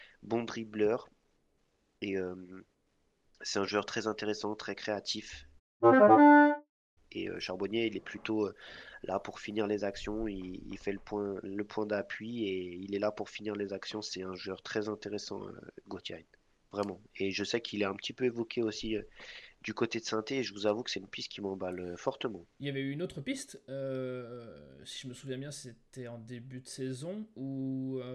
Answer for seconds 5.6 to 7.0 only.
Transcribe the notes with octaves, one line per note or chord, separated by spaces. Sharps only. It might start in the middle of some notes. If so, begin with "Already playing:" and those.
A#2
C4
G#3
A2
D4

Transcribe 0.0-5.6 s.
bon dribbleur et euh, c'est un joueur très intéressant, très créatif.